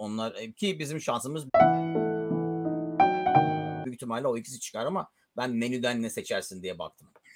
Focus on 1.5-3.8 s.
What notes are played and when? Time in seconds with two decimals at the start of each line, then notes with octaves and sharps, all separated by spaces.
1.54 E5
1.60 E3 F#5
1.95 A3
2.30 E3
2.65 D#4
3.00 F#3 G5
3.26 F#5
3.35 D#3 G5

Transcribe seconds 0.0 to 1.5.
Onlar e, ki bizim şansımız